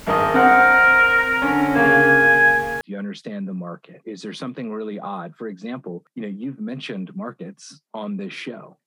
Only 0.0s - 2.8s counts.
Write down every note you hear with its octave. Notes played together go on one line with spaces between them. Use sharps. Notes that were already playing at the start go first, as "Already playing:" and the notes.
G#1 A#4 D#5
C4 A#4 F#5
D3 C#4
C#3 A#3 G#5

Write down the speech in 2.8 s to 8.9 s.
Do you understand the market? Is there something really odd? For example, you know, you've mentioned markets on this show.